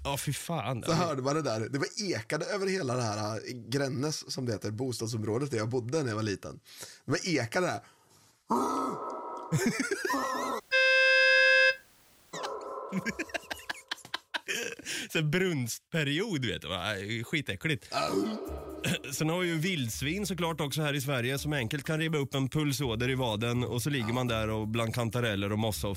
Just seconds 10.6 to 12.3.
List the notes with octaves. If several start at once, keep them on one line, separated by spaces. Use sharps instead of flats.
C5 G#6